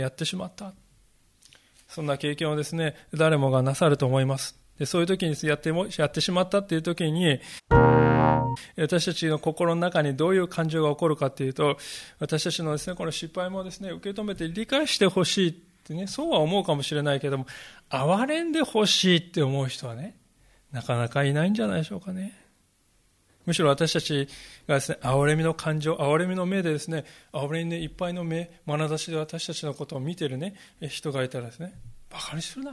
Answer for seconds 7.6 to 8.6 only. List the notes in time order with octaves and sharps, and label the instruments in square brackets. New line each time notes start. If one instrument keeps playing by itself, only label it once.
[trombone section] D#2 [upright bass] B2 C4 [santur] A#4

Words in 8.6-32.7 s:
私たちの心の中にどういう感情が起こるかっていうと、私たちのですね、この失敗もですね、受け止めて理解してほしいってね、そうは思うかもしれないけども、憐れんでほしいって思う人はね、なかなかいないんじゃないでしょうかね。むしろ私たちがですね、憐れみの感情、憐れみの目でですね、憐れみでいっぱいの目、眼差しで私たちのことを見てるね、人がいたらですね、馬鹿にするな。